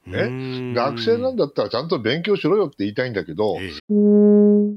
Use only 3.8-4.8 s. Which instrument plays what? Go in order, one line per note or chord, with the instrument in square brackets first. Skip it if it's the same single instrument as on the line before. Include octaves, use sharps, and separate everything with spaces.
[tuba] G#3